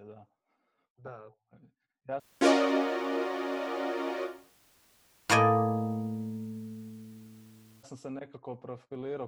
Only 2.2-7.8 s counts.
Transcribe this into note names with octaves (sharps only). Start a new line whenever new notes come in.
C#4 F4 F#4 A#4 D5 D#5
A2 A#3 D5 D#5 G#5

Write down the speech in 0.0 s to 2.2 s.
da. da, Ja